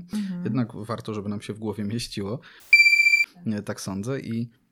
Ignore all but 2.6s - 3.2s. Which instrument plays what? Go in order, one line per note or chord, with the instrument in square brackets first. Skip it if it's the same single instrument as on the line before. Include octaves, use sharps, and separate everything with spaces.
[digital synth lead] D7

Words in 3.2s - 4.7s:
Tak, tak sądzę. I